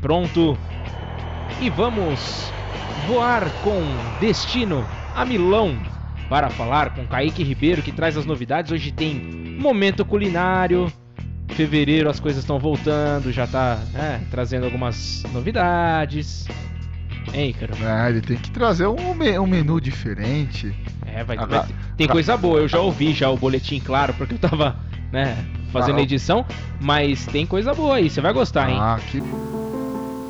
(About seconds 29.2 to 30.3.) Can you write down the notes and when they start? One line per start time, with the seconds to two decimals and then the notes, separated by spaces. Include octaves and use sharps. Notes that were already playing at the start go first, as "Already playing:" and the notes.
Already playing: D2 C3
29.32 A3
29.53 A3
29.73 C4
29.94 A3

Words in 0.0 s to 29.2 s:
pronto e vamos voar com destino a Milão para falar com Kaique Ribeiro que traz as novidades. Hoje tem momento culinário. Fevereiro as coisas estão voltando, já está é, trazendo algumas novidades. Hein, cara? É, ele tem que trazer um, um menu diferente. É, vai, vai tem coisa boa. Eu já ouvi já o boletim, claro, porque eu tava, né, fazendo edição, mas tem coisa boa aí, você vai gostar, hein? Ah, que